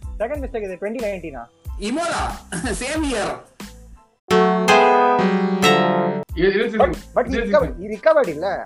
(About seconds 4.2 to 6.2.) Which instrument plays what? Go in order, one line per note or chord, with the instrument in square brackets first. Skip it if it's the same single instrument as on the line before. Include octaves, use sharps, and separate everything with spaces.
[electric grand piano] F#3 [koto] A3 [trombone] F#4
[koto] G#3 G#4 C5 [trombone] B3 [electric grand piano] E5 G5 A5
[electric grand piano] F#3 G3
[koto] D3 E5 A#5 [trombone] F3